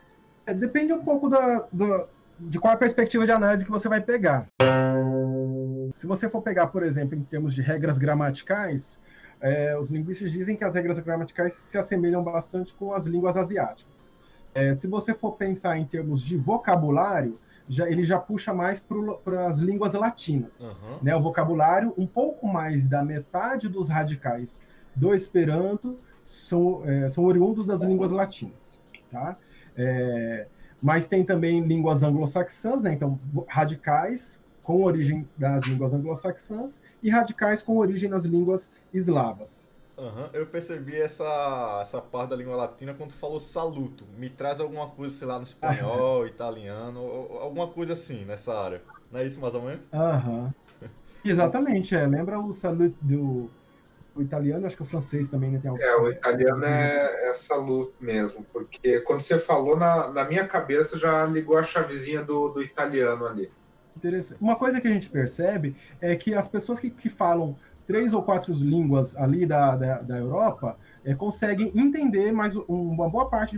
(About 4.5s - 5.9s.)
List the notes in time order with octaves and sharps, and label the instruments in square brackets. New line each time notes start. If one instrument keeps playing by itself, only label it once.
[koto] C3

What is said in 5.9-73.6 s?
Se você for pegar, por exemplo, em termos de regras gramaticais, é, os linguistas dizem que as regras gramaticais se assemelham bastante com as línguas asiáticas. É, se você for pensar em termos de vocabulário, já, ele já puxa mais para as línguas latinas. Uhum. Né? O vocabulário, um pouco mais da metade dos radicais do Esperanto são, é, são oriundos das línguas latinas. Tá? É, mas tem também línguas anglo-saxãs, né? então radicais com origem das línguas anglo-saxãs e radicais com origem nas línguas eslavas. Uhum. Eu percebi essa, essa parte da língua latina quando falou saluto. Me traz alguma coisa, sei lá, no espanhol, italiano, alguma coisa assim nessa área. Não é isso mais ou menos? Aham. Uhum. Exatamente, é. Lembra o saluto do o italiano, acho que o francês também né, tem algum. É, o italiano é, é saluto mesmo, porque quando você falou, na, na minha cabeça já ligou a chavezinha do, do italiano ali. Interessante. Uma coisa que a gente percebe é que as pessoas que, que falam três ou quatro línguas ali da, da, da Europa é, conseguem entender mais uma boa parte de